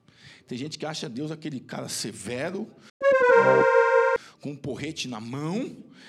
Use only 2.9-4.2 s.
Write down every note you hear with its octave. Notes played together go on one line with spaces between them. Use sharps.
C#5
C5
B4
A#4 C5
C3 D#3 G3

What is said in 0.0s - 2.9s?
Tem gente que acha Deus aquele cara severo,